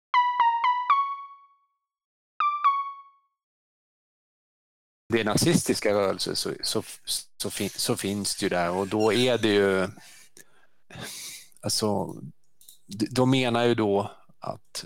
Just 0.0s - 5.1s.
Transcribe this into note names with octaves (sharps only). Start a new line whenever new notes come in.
B5
A#5
B5
C#6
D6
C#6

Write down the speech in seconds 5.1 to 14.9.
det är nazistiska rörelser så, så, så, fin, så, finns det ju där och då är det ju... Alltså, de menar ju då att...